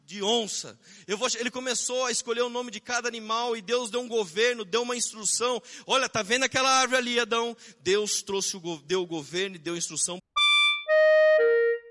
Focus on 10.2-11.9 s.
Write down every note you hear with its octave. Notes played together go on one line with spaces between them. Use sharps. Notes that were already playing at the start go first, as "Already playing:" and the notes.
D6
D#5
A#4